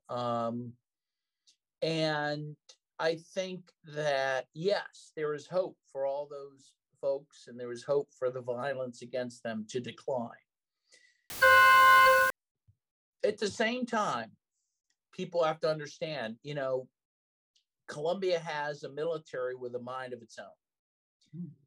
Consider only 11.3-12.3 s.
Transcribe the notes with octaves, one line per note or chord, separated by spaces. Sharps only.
C5 F#6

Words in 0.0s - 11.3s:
Um, and I think that, yes, there is hope for all those folks, and there is hope for the violence against them to decline.